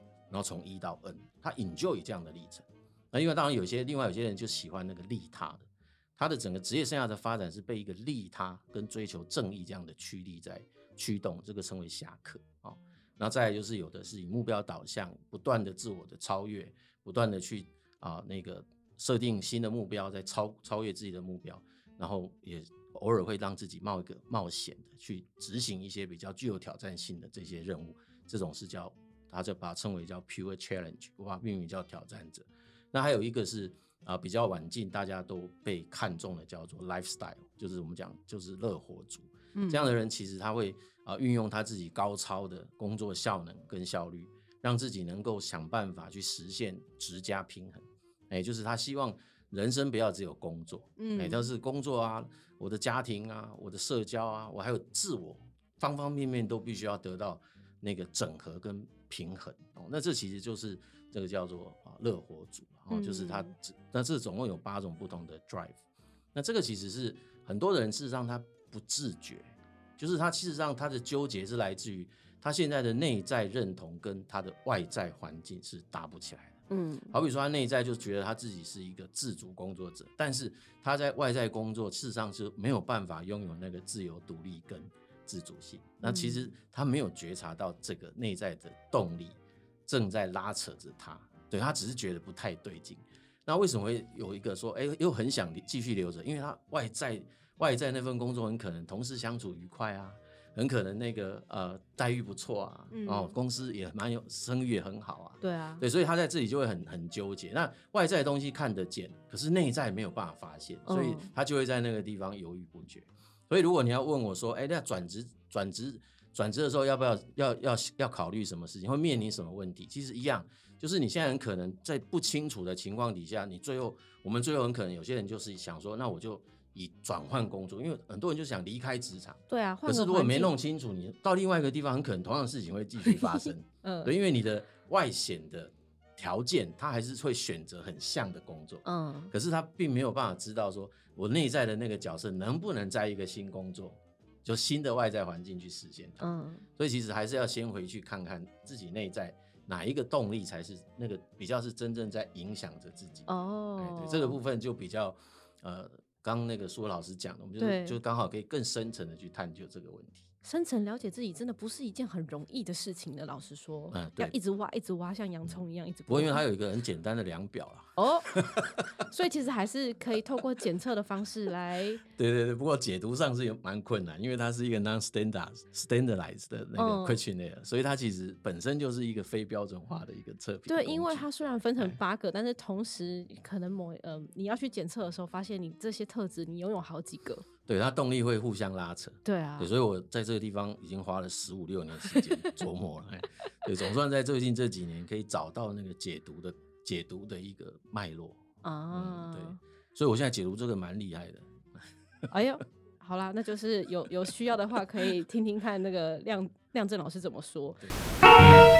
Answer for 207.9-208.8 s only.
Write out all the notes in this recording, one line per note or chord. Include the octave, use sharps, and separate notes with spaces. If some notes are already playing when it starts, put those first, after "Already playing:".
F#4 A4 A#4
F#2 D3 A#4
E5